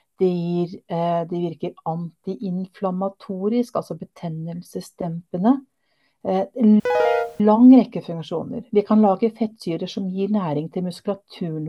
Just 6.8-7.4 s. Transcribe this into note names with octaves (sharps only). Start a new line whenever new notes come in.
A#4 B4 D#5 F5 G#5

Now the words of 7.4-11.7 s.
lang rekke funksjoner. Vi kan lage fettsyrer som gir næring til muskulaturen